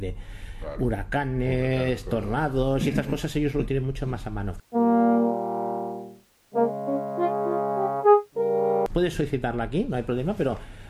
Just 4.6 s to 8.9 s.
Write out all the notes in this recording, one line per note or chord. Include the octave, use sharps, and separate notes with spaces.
A#2 G3 A#3
C#3 G#3 A#3
C#4
F4
F4
G4
G#4
C#3 G3 A#4